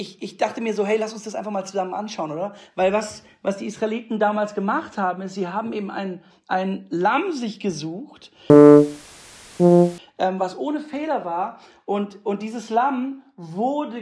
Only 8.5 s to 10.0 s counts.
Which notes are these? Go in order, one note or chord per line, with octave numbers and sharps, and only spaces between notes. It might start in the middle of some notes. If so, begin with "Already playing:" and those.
Already playing: D3
F3